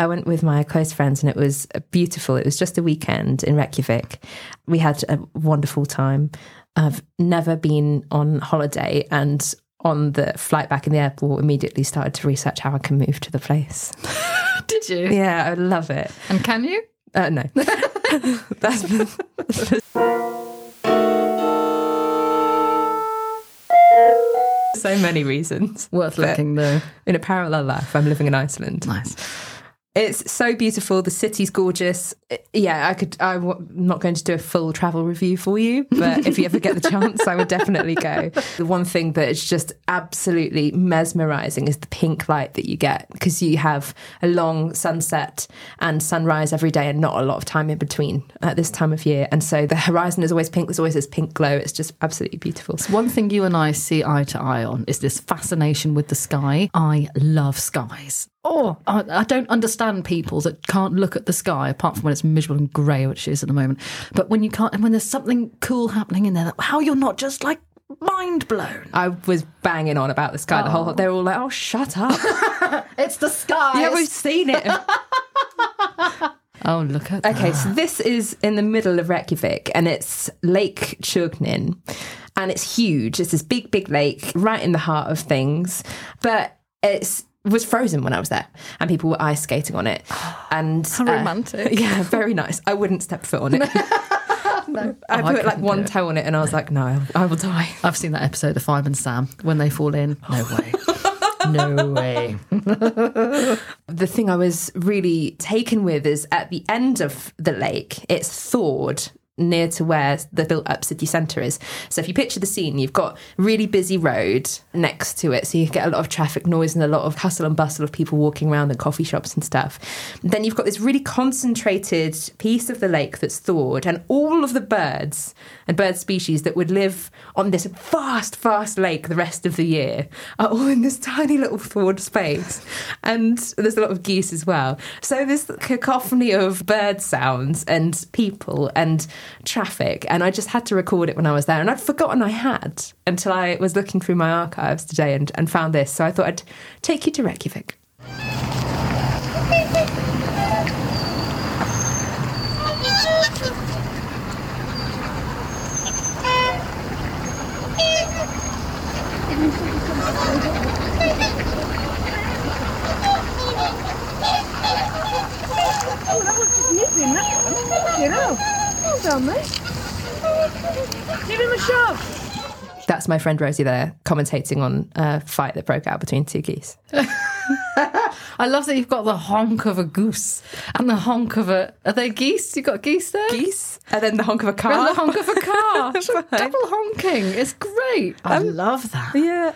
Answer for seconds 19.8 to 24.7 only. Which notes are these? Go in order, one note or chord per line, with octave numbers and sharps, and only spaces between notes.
A#3 F4 A#4 B4
D#3 A3 F#4
D#3 A4
F5
A#4
B4
F#5